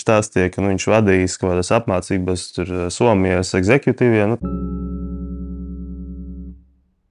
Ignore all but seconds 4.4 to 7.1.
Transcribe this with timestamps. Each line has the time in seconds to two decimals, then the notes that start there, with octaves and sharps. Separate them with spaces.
4.41 C2 F3 F#3 C#4 G#4 E6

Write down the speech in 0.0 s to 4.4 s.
stāstīja, ka nu, viņš vadījis kaut kādas apmācības tur Somijas exekutīviem, nu,